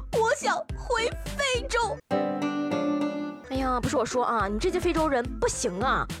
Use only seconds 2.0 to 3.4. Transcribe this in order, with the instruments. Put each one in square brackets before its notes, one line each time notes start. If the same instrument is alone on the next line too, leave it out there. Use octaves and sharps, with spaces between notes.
[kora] D3 G3 B3 [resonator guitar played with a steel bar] C4
[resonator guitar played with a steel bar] D4
[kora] F3 G#3 C#4 [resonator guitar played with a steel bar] D4
[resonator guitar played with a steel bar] D4